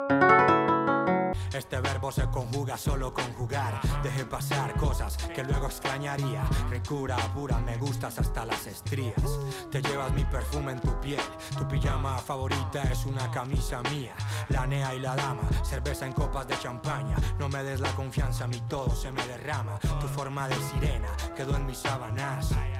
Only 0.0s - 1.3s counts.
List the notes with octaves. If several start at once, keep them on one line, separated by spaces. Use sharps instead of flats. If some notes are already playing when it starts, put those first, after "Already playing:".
Already playing: C#4
C#3
F#4
A3 A4
B4
E4 E5
E4
C#4
F#3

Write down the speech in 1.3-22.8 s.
Este verbo se conjuga solo con jugar. Deje pasar cosas que luego extrañaría. Recura pura, me gustas hasta las estrías. Te llevas mi perfume en tu piel. Tu pijama favorita es una camisa mía. La nea y la dama, cerveza en copas de champaña. No me des la confianza, mi todo se me derrama. Tu forma de sirena quedó en mis sábanas.